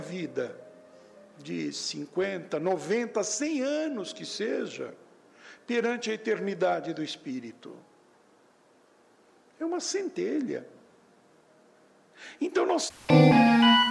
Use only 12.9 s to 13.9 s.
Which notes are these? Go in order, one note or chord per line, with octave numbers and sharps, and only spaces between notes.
D#3 B3 C4 D5 A5
A#3 G#5
B5 F#6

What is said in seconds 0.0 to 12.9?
vida de 50, 90, 100 anos que seja, perante a eternidade do Espírito? É uma centelha. Então nós